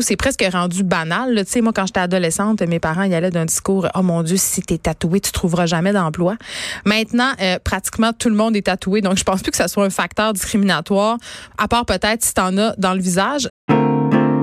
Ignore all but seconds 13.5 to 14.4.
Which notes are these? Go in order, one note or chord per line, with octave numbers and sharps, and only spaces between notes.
D3 A3 C4 F4 A#4
D3 A3 C4 F4 A#4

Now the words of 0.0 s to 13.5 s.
C'est presque rendu banal. Tu sais, moi, quand j'étais adolescente, mes parents y allaient d'un discours Oh mon Dieu, si t'es tatoué, tu trouveras jamais d'emploi. Maintenant, euh, pratiquement tout le monde est tatoué. Donc, je pense plus que ça soit un facteur discriminatoire, à part peut-être si t'en as dans le visage.